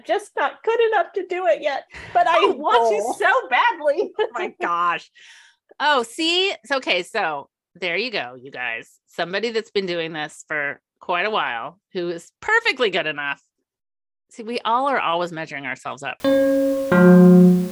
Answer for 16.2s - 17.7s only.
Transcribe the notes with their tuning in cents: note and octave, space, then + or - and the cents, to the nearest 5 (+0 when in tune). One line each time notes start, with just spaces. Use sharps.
C#4 +0 C#5 -40
F3 +45 G#3 +35 F#4 -35